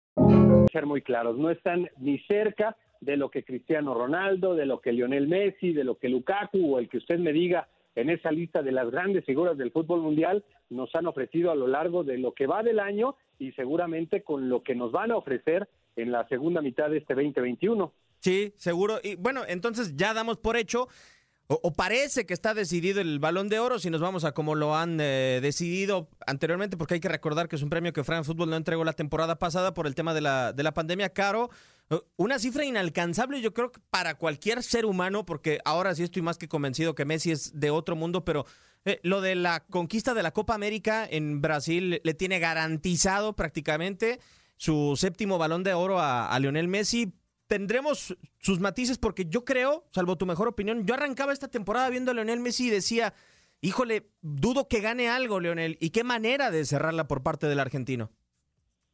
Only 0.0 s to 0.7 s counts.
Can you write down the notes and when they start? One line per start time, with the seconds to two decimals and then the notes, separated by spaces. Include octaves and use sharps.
0.17 F2 C3 F3 G#3 D#5
0.33 C#5
0.49 C5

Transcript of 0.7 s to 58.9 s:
ser muy claros, no están ni cerca de lo que Cristiano Ronaldo, de lo que Lionel Messi, de lo que Lukaku o el que usted me diga en esa lista de las grandes figuras del fútbol mundial nos han ofrecido a lo largo de lo que va del año y seguramente con lo que nos van a ofrecer en la segunda mitad de este 2021. Sí, seguro. Y bueno, entonces ya damos por hecho, o, parece que está decidido el balón de oro, si nos vamos a como lo han eh, decidido anteriormente, porque hay que recordar que es un premio que France Football no entregó la temporada pasada por el tema de la, de la pandemia. Caro, eh, una cifra inalcanzable, yo creo que para cualquier ser humano, porque ahora sí estoy más que convencido que Messi es de otro mundo, pero eh, lo de la conquista de la Copa América en Brasil le tiene garantizado prácticamente su séptimo balón de oro a Lionel Messi tendremos sus matices porque yo creo, salvo tu mejor opinión, yo arrancaba esta temporada viendo a Leonel Messi y decía, híjole, dudo que gane algo, Leonel. ¿Y qué manera de cerrarla por parte del argentino?